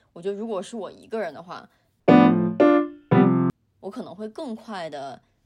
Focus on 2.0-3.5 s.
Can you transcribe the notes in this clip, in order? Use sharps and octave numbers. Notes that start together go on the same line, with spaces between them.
A2 F3 B3 D4
D4 F4
C3 F3 G3 B3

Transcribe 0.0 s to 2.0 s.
我觉得如果是我一个人的话，